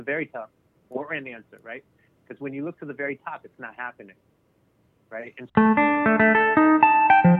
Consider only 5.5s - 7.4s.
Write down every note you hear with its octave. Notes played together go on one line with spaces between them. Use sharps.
A3
D4
A3
A3
A4
D#4
A5
G5
F3